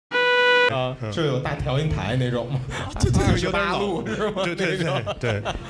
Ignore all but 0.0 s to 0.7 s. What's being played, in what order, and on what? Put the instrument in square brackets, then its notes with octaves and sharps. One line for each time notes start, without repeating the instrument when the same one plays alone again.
[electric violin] B4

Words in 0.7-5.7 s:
啊，就有大调音台那种嘛，就就，有点录是吗？对对对对。